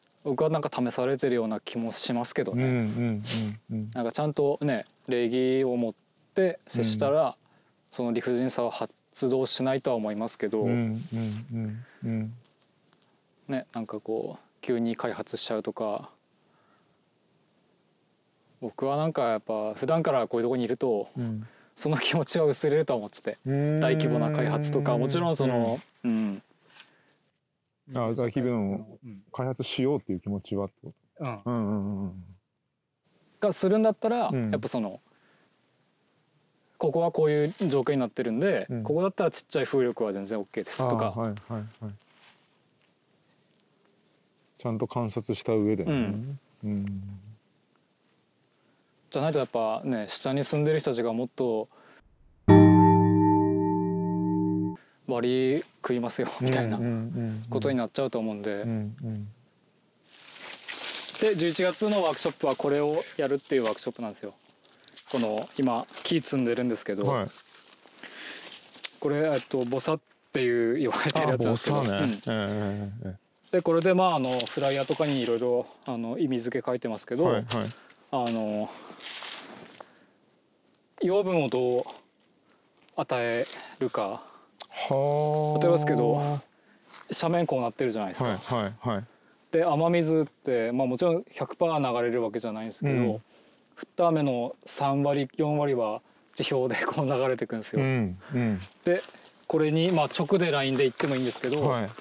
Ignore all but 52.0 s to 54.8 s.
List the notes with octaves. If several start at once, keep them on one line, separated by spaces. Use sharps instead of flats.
G#2 F3 D#4 G4 A5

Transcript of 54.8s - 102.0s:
割り食いますよみたいなことにななっちゃうと思うんで、うんうん。で11月のワークショップはこれをやるっていうワークショップなんですよ。この今木積んでるんですけど、はいこれえっとボサっていう言われてるやつなんですけど、でこれでまああのフライヤーとかにいろいろあの意味付け書いてますけど、えはいはい。あの養分をどう与えるか。はあ。例えばですけど斜面こうなってるじゃないですか。はいはいはい。で雨水って、まあ、もちろん100%流れるわけじゃないんですけど、うん。降 った雨の3割4割は 地表でこう流れていくんですよ。うんうん。でこれに、まあ、直でラインで行ってもいいんですけど、はい。